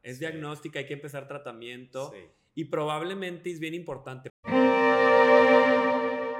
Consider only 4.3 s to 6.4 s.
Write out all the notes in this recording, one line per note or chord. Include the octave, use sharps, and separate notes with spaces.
C4 A#4 D5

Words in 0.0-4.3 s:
Es diagnóstica, hay que empezar tratamiento. Y probablemente es bien importante.